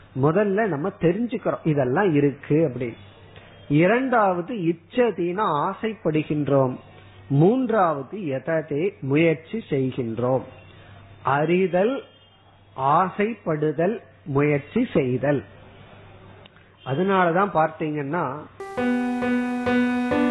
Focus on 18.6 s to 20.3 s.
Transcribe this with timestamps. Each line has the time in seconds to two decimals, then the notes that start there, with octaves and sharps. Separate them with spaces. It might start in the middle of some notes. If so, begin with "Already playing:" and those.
Already playing: G4
18.77 B3
19.22 B3
19.66 B3
20.11 B3 D4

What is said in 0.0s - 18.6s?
முதல்ல நம்ம தெரிஞ்சுக்கிறோம். இதெல்லாம் இருக்கு அப்படின்னு. இரண்டாவது இச்சதினா ஆசைப்படுகின்றோம். மூன்றாவது எததே முயற்சி செய்கின்றோம். அறிதல் ஆசைப்படுதல் முயற்சி செய்தல். அதனாலதான் பார்த்தீங்கன்னா